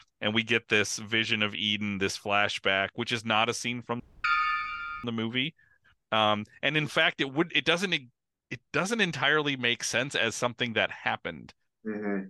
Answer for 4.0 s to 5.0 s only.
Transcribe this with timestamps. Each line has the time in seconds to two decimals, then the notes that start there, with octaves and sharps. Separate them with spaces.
4.24 D#6 F6 A6 C#7 D7